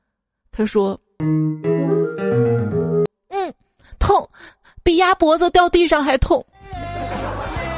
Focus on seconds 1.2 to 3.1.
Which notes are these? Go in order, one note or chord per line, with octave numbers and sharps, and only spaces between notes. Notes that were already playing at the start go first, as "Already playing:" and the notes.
Already playing: D#3
E3 G#4
C#4
G4
G#4
A#4
G3 A#4
B2
A#2
G#2
E2 G#4
A#4
G#4